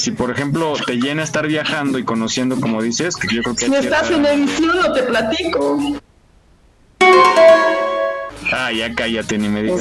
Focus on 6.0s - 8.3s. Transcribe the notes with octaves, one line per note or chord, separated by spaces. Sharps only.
F#4
C5
A#4
E4
C#5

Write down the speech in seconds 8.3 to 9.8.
Ah, ya cállate, ni me O digas.